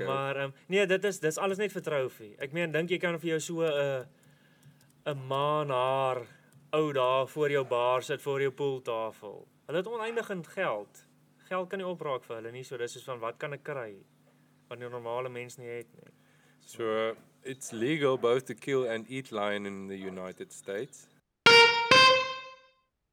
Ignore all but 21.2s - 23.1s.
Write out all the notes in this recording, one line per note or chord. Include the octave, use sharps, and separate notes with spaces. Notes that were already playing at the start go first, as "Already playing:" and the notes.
A#4
C5